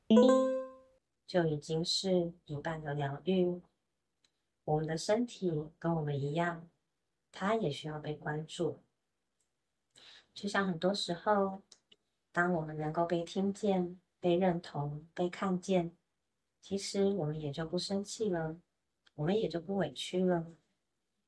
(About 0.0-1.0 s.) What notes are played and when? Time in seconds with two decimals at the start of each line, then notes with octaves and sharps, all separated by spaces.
0.10 A3
0.16 B4
0.23 C4
0.29 C5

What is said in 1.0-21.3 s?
就已经是一半的疗愈。我们的身体跟我们一样，它也需要被关注。就像很多时候，当我们能够被听见、被认同、被看见，其实我们也就不生气了，我们也就不委屈了。